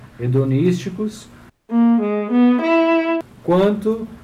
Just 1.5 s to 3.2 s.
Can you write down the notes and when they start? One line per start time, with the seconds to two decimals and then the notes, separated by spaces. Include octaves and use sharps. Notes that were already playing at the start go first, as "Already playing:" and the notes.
1.71 A#3
2.01 G#3
2.32 B3
2.62 E4